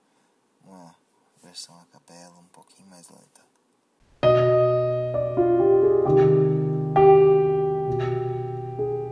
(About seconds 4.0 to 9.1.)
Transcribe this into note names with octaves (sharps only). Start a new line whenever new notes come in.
B2 D#5
D5
F4
G4
G#4
C3 D#3 G4
G4
B2
G#4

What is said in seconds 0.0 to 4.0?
Uma versão a capela um pouquinho mais lenta.